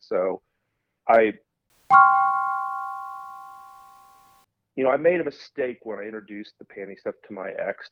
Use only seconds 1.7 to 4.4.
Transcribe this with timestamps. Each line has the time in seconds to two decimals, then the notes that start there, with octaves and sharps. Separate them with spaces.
1.90 G5 C6 C#6 F6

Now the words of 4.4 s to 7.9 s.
you know, I made a mistake when I introduced the panty stuff to my ex,